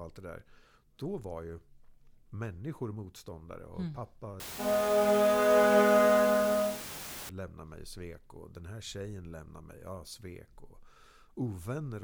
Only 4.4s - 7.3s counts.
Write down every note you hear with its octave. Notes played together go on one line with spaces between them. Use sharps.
G#3 B3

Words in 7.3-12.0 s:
lämnade mig, svek. Och den här tjejen lämnade mig, ja svek. Och ovänner